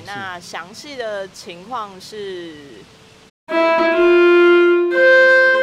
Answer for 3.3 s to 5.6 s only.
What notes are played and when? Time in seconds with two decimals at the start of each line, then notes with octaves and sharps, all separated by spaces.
3.50 E4
3.93 F4
4.92 C5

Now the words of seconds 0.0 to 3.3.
那详细的情况是，